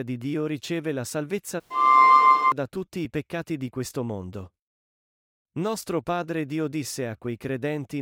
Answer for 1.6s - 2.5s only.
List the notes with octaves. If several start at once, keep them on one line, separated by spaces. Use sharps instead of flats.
C6 D6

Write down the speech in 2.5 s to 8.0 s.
da tutti i peccati di questo mondo. Nostro Padre Dio disse a quei credenti